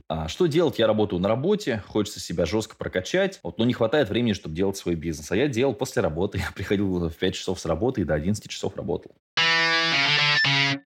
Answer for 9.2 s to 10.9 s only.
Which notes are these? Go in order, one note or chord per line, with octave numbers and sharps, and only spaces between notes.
E3
C#3
D3
D3
C#3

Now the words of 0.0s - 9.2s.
А что делать? Я работаю на работе, хочется себя жестко прокачать, вот, но не хватает времени, чтобы делать свой бизнес. А я делал после работы. Я приходил в 5 часов с работы и до 11 часов работал.